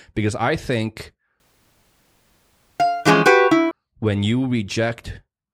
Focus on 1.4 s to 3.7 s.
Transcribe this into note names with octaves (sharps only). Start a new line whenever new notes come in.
F5
E3 F3 G#3 C4 C#4
F#4 G4 B4
E4